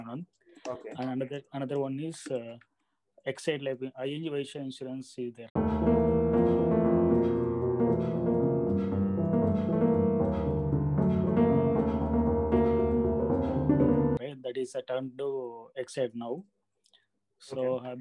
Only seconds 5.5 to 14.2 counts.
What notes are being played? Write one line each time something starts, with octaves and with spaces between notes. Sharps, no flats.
D#2 A3
E3 A#3
A3
E3
F2 A#3
E3
A3
F2
B2 A#3
B2
B2
A#3
E3 A3
F2
A#3
C#3
G2
G2
E3
A#3
G2 A3
E3 A3
A#3
G2
D#2
D3
D3
F#2 A3
E3 A3
A#3
C#3
D#2 A3
D#2
A#3
D#2
D2 A#3
D2
A#3
D2
B3
D#2 C4
C4
D3
D4
D3 B3
A#3